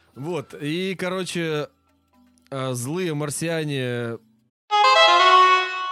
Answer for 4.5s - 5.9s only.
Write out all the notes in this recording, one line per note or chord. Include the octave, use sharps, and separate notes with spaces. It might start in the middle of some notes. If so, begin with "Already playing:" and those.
G#4
C5
E5
F4
F#4